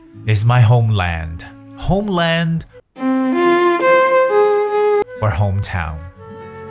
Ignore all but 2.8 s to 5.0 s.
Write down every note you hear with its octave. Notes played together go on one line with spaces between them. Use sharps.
C4
F4
C5
G#4
G#4